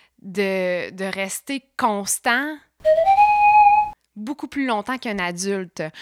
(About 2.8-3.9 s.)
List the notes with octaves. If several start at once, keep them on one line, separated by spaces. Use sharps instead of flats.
D#5
E5
G5
G#5